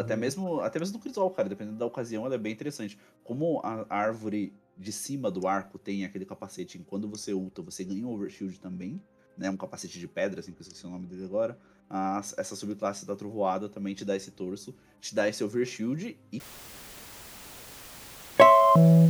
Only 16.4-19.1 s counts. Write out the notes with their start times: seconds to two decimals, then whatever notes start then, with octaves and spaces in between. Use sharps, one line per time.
18.40 C#5 E5 C6
18.76 E3